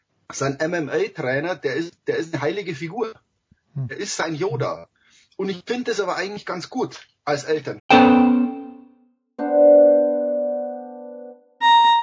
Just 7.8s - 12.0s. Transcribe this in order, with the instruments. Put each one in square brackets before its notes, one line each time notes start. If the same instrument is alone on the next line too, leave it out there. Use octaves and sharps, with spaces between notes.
[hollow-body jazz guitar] B3 C#4 A4 C5 G5
[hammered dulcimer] B3 D4 C5
[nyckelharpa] A#5